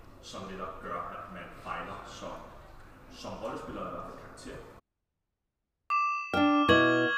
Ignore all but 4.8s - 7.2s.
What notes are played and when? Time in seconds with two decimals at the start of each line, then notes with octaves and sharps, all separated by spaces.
5.90 D6 E7
6.34 D4 G5 F6
6.69 B2 E4 B4 C#6 G#6 F#7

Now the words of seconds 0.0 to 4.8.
som netop gør, at man fejler som som rollespiller eller karakter